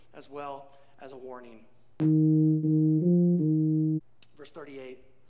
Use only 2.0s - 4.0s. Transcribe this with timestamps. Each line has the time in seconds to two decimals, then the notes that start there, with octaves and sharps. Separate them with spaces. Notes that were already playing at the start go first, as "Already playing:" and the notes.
Already playing: D#3
2.64 D#3
3.01 F3
3.39 D#3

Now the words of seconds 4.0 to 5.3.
Verse 38